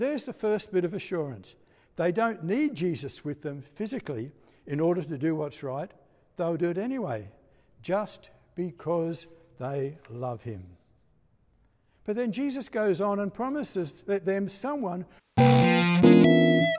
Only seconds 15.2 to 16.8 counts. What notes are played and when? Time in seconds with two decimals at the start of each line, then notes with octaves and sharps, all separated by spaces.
15.38 C2 A#3 B4 G5
15.62 F3
16.03 E3 G#3 B3 C#4 D4 F4 A#4
16.24 E5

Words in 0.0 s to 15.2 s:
there's the first bit of assurance. They don't need Jesus with them physically in order to do what's right, they'll do it anyway, just because they love him. But then Jesus goes on and promises them someone